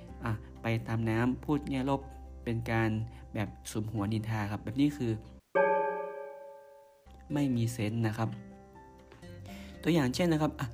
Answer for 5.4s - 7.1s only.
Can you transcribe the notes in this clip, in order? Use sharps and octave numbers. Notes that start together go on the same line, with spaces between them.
G#4 C#5 D5 G#5 A5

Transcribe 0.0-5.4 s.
อะไปตามน้ำพูดแง่ลบเป็นการแบบสุมหัวนินทาครับ แบบนี้คือ